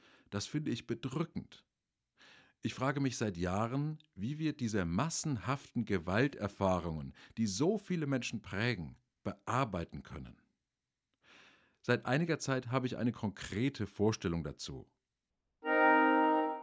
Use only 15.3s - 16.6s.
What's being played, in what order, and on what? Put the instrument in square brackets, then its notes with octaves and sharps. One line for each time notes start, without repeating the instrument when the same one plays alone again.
[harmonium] C4 D#4 A#4 A#5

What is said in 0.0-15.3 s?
das finde ich bedrückend. Ich frage mich seit Jahren, wie wir diese massenhaften Gewalterfahrungen, die so viele Menschen prägen, bearbeiten können. Seit einiger Zeit habe ich eine konkrete Vorstellung dazu.